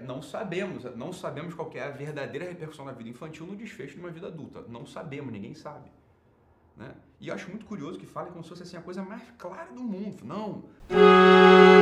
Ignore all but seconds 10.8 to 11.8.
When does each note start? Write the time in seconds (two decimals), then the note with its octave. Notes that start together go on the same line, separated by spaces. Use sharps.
10.93 F#3 G#4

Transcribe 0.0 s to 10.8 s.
não sabemos, não sabemos qual é a verdadeira repercussão da vida infantil no desfecho de uma vida adulta. Não sabemos, ninguém sabe. Né? E acho muito curioso que falem como se fosse assim, a coisa mais clara do mundo. Não,